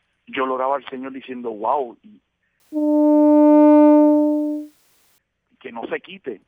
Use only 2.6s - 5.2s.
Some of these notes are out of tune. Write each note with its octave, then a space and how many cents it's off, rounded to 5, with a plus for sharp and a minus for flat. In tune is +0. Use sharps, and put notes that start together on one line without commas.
D4 +30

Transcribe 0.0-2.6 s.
yo lograba al Señor diciendo, wow, y,